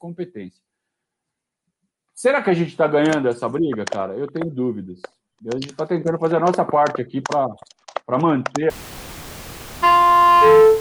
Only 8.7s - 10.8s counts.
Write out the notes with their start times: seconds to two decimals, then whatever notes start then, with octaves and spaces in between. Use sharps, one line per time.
9.83 F4
10.43 A4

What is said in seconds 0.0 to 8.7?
competência. Será que a gente está ganhando essa briga, cara? Eu tenho dúvidas. A gente está tentando fazer a nossa parte aqui para manter